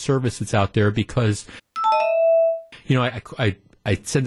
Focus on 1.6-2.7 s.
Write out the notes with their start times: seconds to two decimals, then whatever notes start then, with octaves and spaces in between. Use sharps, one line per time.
1.76 E6
1.84 A5
1.92 D#5
2.00 E5